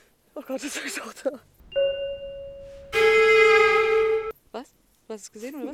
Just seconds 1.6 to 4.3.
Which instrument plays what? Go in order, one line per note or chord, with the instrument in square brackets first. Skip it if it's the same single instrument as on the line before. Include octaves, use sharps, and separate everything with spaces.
[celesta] C#5 F7
[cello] G#4 [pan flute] A4